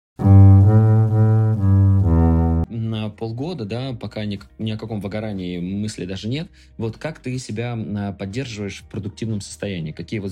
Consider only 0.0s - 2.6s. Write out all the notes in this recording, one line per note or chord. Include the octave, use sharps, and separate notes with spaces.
G2
A2
A2
G2
E2